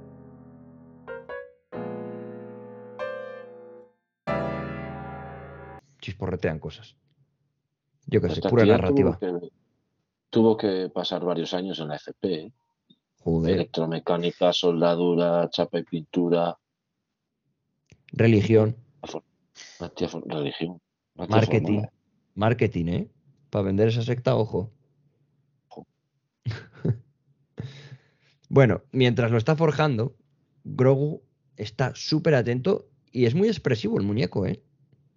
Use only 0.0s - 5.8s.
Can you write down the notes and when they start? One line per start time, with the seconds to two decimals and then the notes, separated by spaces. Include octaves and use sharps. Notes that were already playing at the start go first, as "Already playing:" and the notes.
Already playing: E2 C3 G#3
1.08 A#4 C5
1.29 B4 C#5
1.72 A#2 F3 G#3 B3
2.99 C5 D5
4.27 D#2 C#3 E3 G3 D5 E5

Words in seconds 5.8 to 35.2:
chisporretean cosas. Yo qué sé, pura narrativa. Tuvo que, tuvo que pasar varios años en la FP. ¿eh? Joder, Electromecánica, soldadura, chapa y pintura, religión, religión. marketing, marketing, ¿eh? Para vender esa secta, ojo. bueno, mientras lo está forjando, Grogu está súper atento y es muy expresivo el muñeco, ¿eh?